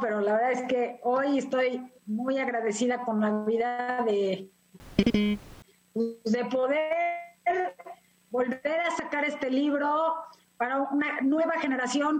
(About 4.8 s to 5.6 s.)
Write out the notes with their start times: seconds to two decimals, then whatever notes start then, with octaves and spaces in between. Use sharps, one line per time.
4.99 G3
5.06 A#3
5.14 G#3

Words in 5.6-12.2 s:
de poder volver a sacar este libro para una nueva generación,